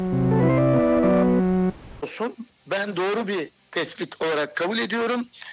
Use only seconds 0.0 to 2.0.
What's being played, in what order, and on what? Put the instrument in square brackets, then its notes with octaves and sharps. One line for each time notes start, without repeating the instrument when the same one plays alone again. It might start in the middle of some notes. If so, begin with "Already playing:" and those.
Already playing: [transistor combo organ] F#3
C3
A4
E4 B4
C5
D5
B3
F#3 D5